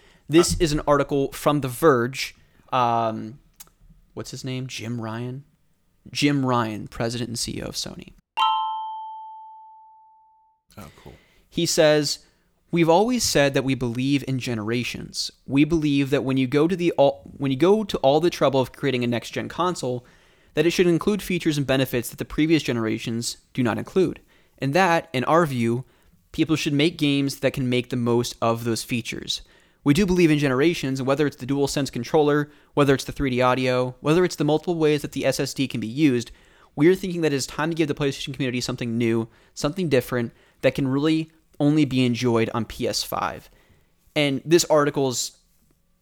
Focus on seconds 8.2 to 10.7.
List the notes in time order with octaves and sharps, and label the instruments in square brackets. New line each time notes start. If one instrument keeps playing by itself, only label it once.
[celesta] A5 G7 [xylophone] A#5 C6 E6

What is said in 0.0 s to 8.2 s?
This is an article from The Verge. Um, what's his name? Jim Ryan. Jim Ryan, president and CEO of Sony.